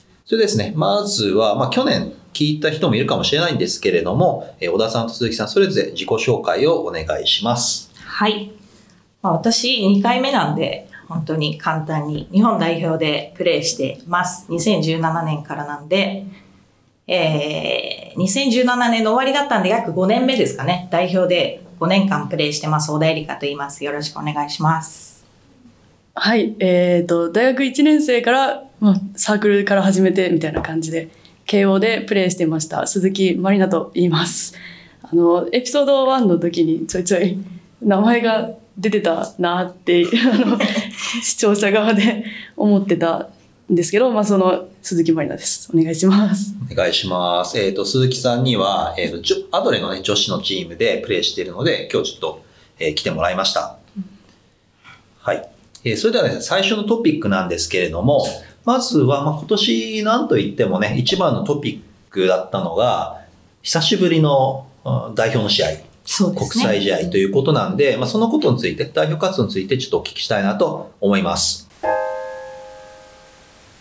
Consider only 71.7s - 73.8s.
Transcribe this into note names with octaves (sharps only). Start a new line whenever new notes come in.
C5 D#5 G#5 A5